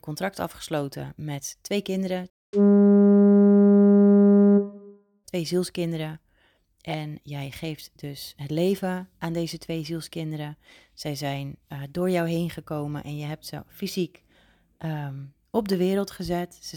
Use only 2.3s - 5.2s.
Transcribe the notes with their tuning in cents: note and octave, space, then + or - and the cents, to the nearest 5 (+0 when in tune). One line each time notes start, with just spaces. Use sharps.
G#3 -45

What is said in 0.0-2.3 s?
contract afgesloten met twee kinderen,